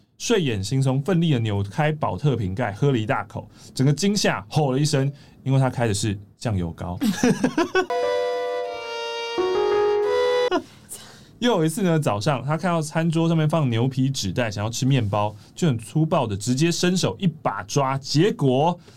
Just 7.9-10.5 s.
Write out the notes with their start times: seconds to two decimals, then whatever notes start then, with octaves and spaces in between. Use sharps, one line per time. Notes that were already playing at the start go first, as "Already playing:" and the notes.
Already playing: B4 F5
8.03 D5
8.70 A#4
9.38 F#4
9.55 G#4
9.71 G#4
10.06 B4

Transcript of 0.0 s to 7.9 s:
睡眼惺忪，奋力的扭开宝特瓶盖，喝了一大口，整个惊吓，吼了一声，因为他开的是酱油膏。